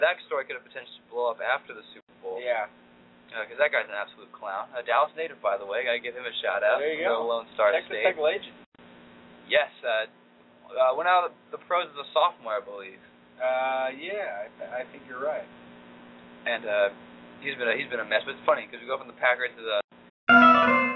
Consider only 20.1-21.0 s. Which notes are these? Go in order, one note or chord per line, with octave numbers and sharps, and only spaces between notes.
B3 F5
E5
D5
B4
C5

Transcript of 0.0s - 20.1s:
That story could have potentially blow up after the Super Bowl. Yeah. Because that guy's an absolute clown. A Dallas native, by the way. Got to give him a shout out. There you go. Lone Star Texas State. Tech legend. Yes. Uh, uh, went out of the pros as a sophomore, I believe. Uh, yeah, I, th- I think you're right. and uh, he's been a, he's been a mess. But it's funny because we go from the Packers to the